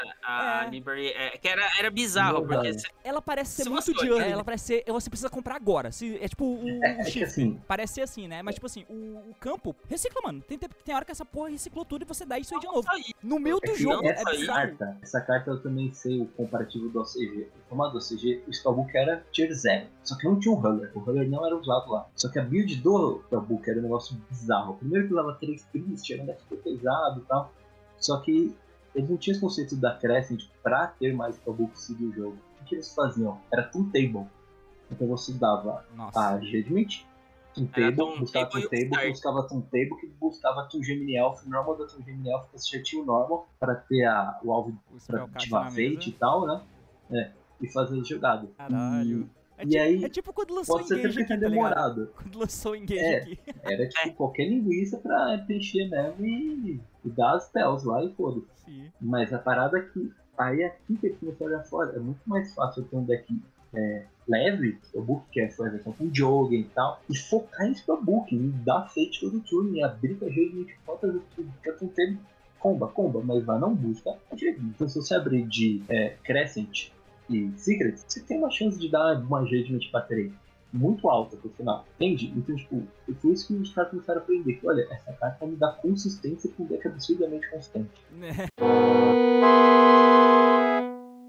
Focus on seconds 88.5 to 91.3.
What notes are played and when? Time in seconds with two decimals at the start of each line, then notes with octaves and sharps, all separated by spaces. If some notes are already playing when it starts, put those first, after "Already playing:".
88.61 G#2 B2 B3 A#4
89.42 G#4 E5 C6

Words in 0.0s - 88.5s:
A É. Liberty. É, que era, era bizarro, Não, porque Ela parece ser Se muito de olhar- Ela parece ser. Você precisa comprar agora. Se, é tipo o, É, o é assim, Parece ser assim, né? Mas tipo assim, o, o campo recicla, mano. Tem, tem hora que essa porra reciclou tudo e você dá isso aí de novo. Aí. No meio é do jogo, é essa bizarro. carta, essa carta eu também sei o comparativo do OCG. O formato do OCG, o Spellbook era tier 0. Só que não tinha um Huller. O Huller não era usado lá. Só que a build do Spellbook era um negócio bizarro. Primeiro que usava 3 Priest, era um deck super pesado e tal. Só que eles não tinham esse conceito da Crescent pra ter mais Spellbook seguir o jogo. O que eles faziam? Era Toon Table. Então você dava Nossa. a Judgment, Toon Table, Toon buscava Toon e o Table, buscava Toon Table, que buscava Toon Gemini Elf, normal da Toon Gemini Elf, você já tinha o normal para ter a, o alvo O pra Spellcast ativar Fate e tal, né? É, e fazer as jogadas. Caralho. É E tipo, aí, é tipo quando lançou Pode ser aqui, tá ligado? demorado. Quando lançou Engage É. aqui. Era tipo qualquer linguiça pra preencher mesmo e, e dar as spells lá e foda Sim. Mas a parada é que aí aqui que você olha fora, é muito mais fácil ter um deck é, leve, Spellbook, que é sua versão com Jogen e tal, e focar em Spellbook, e dar fate todo turno, e abrir com a Judgment contra tudo, porque tu tem comba, comba, mas vai não busca a. Então se você abrir de é, Crescent e Secret, você tem uma chance de dar uma Judgment pra 3 muito alta pro final, entende? Então, tipo, foi isso que os caras começaram a aprender, que olha, essa carta me dá consistência com um deck absurdamente constante. Né?